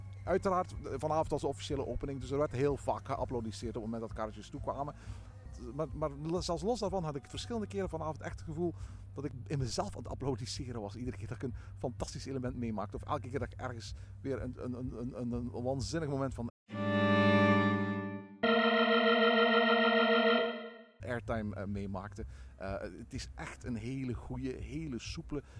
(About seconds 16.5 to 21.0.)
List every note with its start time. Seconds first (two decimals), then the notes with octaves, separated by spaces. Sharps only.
16.73 G#2 G3 D4
18.43 A3 A#3 A#4 D#5 E5 C6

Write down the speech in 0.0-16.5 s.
uiteraard, eh, vanavond was de officiële opening, dus er werd heel vaak geapplaudisseerd op het moment dat kaartjes toekwamen. Maar, maar zelfs los daarvan had ik verschillende keren vanavond echt het gevoel dat ik in mezelf aan het applaudisseren was. Iedere keer dat ik een fantastisch element meemaakte. Of elke keer dat ik ergens weer een, een, een, een, een, waanzinnig moment van